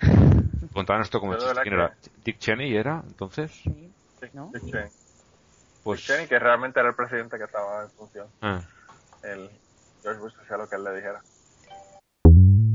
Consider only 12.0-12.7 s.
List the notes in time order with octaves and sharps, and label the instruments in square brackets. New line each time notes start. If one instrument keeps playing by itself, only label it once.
[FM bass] E2
F#2
G2
A2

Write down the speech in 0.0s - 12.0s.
Contaban esto como chiste. ¿Quién era? ¿Dick Cheney era? Entonces, Sí, ¿no? Dick Cheney. pues... Dick Cheney, que realmente era el presidente que estaba en función. ah. el George Bush hacía lo que él le dijera.